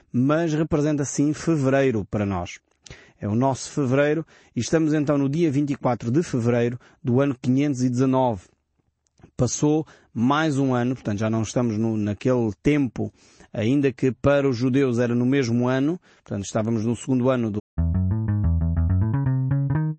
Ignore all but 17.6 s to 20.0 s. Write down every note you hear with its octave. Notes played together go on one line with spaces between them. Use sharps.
E2
F#2
A2
G#2
E2
E2
E2
F#2
A2
C#3
C3
C#3
C#3
D#3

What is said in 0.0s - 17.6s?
mas representa sim fevereiro para nós. É o nosso fevereiro e estamos então no dia 24 de fevereiro do ano 519. Passou mais um ano, portanto já não estamos no, naquele tempo, ainda que para os judeus era no mesmo ano, portanto estávamos no segundo ano do